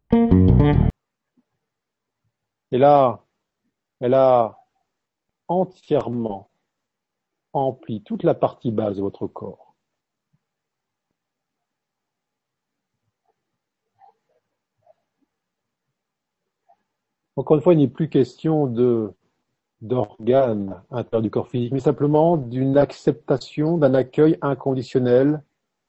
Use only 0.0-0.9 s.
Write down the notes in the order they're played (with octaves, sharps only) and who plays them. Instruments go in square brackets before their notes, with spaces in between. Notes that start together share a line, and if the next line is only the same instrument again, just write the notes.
[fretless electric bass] A#3
F#2
B1
D3
D#1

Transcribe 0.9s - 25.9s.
Et là, elle a entièrement empli toute la partie basse de votre corps. Encore une fois, il n'est plus question de d'organes intérieurs du corps physique, mais simplement d'une acceptation, d'un accueil inconditionnel,